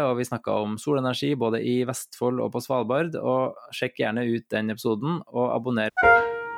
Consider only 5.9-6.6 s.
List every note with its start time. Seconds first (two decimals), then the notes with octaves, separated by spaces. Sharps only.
5.98 F#5
6.02 A#4 F5